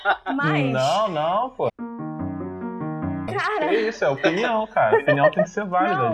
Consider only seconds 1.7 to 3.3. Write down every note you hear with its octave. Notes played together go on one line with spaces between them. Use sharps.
A#3
D#3
F#2
F#3
A#3
D#3
F#2